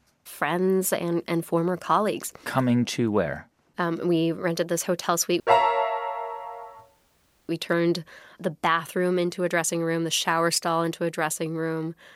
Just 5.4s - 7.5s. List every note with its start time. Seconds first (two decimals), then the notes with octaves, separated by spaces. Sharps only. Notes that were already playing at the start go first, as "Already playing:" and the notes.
5.47 A#4 C#5 E5 F5 A5 A#5